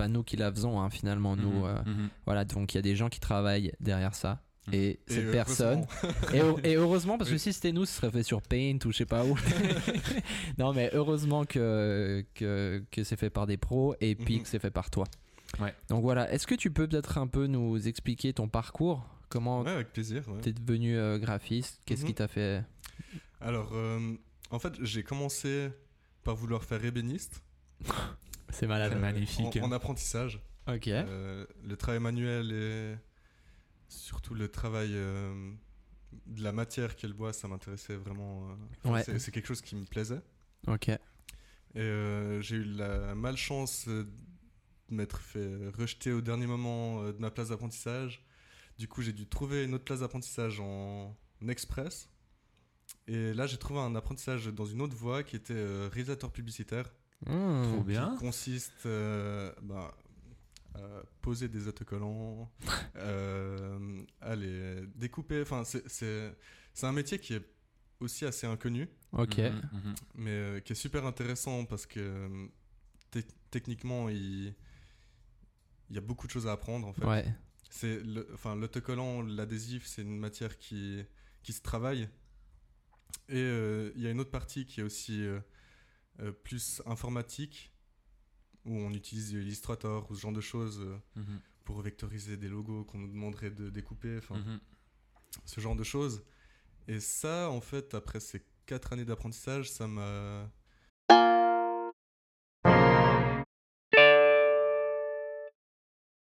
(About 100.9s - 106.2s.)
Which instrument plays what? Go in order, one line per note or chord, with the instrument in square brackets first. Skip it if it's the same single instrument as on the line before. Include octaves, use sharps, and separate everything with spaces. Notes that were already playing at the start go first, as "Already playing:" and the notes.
[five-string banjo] A#3 F4 G#5
[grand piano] B1 [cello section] C#3 A#3 [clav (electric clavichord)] F3 [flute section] A#4 D#5 C6
[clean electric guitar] A4 D5